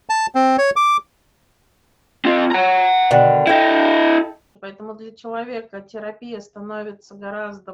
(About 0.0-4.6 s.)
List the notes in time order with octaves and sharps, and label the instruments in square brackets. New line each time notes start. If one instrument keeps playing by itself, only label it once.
[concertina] A5
C4
C#5
D6
[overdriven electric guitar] C4 F4
F#5 A#5
[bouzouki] B2 D3 D#3
[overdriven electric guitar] E4 D#5 [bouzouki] A4 G5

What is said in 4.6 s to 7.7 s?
поэтому для человека терапия становится гораздо